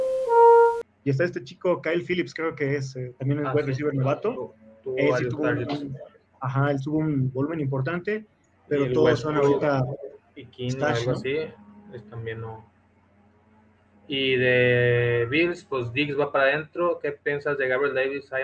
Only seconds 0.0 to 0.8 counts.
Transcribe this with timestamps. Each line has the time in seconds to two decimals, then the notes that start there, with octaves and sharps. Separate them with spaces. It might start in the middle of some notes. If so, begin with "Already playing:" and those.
Already playing: C5
0.28 A#4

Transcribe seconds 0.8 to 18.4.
Y está este chico, Kyle Phillips, creo que es, eh, también es Ah, wide sí, receiver novato. Tuvo, sí tuvo un- ajá, él tuvo un volumen importante, pero todos son ahorita o Stash, algo ¿no? así, es también no. Y de Bills, pues Diggs va para adentro. ¿Qué piensas de Gabriel Davis, Hay